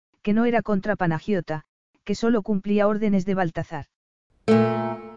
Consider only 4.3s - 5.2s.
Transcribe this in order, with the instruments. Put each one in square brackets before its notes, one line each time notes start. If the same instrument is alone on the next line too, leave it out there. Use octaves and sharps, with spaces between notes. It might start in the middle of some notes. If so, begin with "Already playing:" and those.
[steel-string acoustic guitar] A#2 A3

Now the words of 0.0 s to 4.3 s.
que no era contra Panagiota, que solo cumplía órdenes de Baltazar.